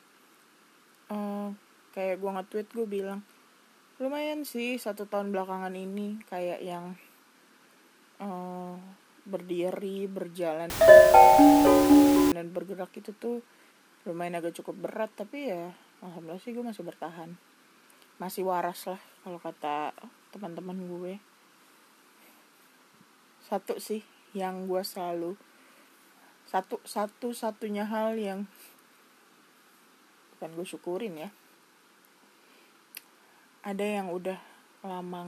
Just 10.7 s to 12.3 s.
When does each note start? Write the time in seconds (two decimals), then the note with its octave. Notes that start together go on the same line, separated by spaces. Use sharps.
10.81 E5
10.88 F#4 C#5 D#5
11.14 B4 G5 A5
11.38 D4
11.65 F#4 A4 C#5
11.90 D4
12.16 F#4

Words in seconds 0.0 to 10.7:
Uh, kayak gue nge-tweet gue bilang lumayan sih satu tahun belakangan ini kayak yang uh, berdiri berjalan